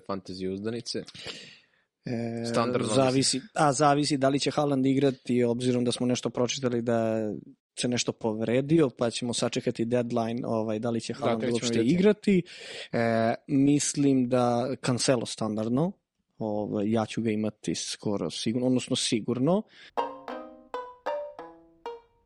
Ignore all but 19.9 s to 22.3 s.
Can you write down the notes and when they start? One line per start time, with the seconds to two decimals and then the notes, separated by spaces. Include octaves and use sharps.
19.97 C#3 C5 A#5
20.28 B3 C4 D#4
20.74 B4
21.06 C5 D5 A#5
21.39 E3
21.86 A#4